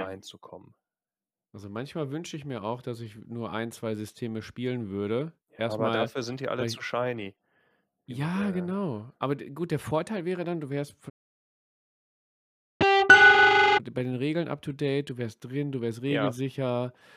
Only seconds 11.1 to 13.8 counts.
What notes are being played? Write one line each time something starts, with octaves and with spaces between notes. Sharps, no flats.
G4
G4 G#4 F#6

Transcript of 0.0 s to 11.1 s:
reinzukommen. Also manchmal wünsche ich mir auch, dass ich nur ein, zwei Systeme spielen würde. Aber Erstmal. dafür sind die alle zu shiny. Ja, Modelle. genau. Aber gut, der Vorteil wäre dann, du wärst